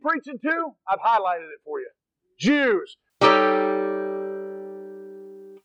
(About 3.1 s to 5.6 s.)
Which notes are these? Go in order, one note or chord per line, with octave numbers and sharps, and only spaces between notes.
G3 D#4 G4 A4 C#5